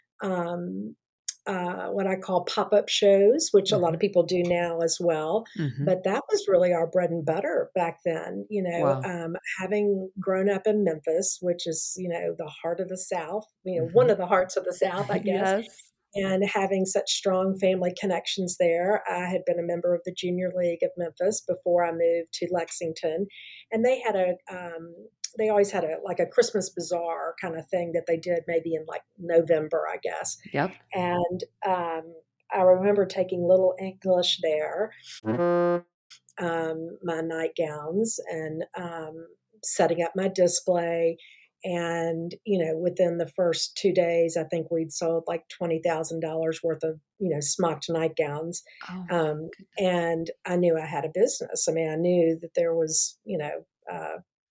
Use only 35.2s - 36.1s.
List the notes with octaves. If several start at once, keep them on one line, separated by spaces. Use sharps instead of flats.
A2
B2
F3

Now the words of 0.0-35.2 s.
um, uh, what I call pop up shows, which mm-hmm. a lot mm-hmm. of people do now as well. Mm-hmm. But that was really our bread and butter back then. You know, wow. um, having grown up in Memphis, which is, you know, the heart of the South, you know, mm-hmm. one of the hearts of the South, I guess. yes. And having such strong family connections there, I had been a member of the Junior League of Memphis before I moved to Lexington, and they had a um, they always had a like a Christmas bazaar kind of thing that they did maybe in like November, I guess. Yep. And um, I remember taking little English there,